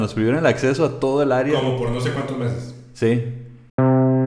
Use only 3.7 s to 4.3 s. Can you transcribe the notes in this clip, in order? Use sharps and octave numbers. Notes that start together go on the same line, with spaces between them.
C3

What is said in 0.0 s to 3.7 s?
nos prohibieron el acceso a todo el área. Como por no sé cuántos meses. Sí.